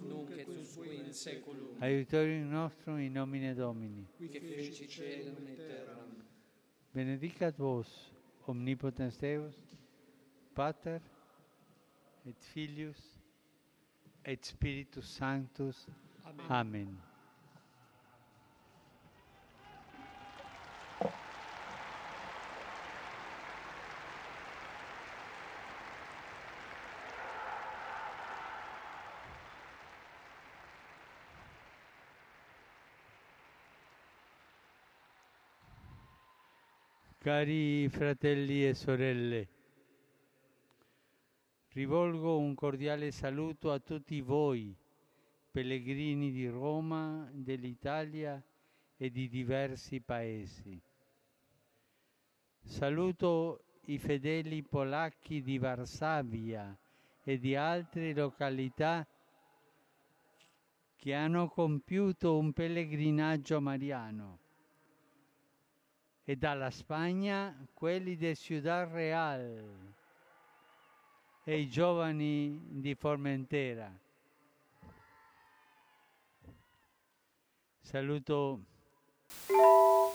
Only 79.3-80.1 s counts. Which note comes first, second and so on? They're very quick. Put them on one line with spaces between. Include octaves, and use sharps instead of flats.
G4 A5 E5 B5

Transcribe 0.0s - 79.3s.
nunc et usque in saeculum. Aiutorium nostrum in nomine Domini. Qui feci caelum et terram. Benedicat vos, omnipotens Deus, Pater, et Filius, et Spiritus Sanctus. Amen. Amen. Cari fratelli e sorelle, rivolgo un cordiale saluto a tutti voi, pellegrini di Roma, dell'Italia e di diversi paesi. Saluto i fedeli polacchi di Varsavia e di altre località che hanno compiuto un pellegrinaggio mariano e dalla Spagna quelli di Ciudad Real. E i giovani di Formentera. Saluto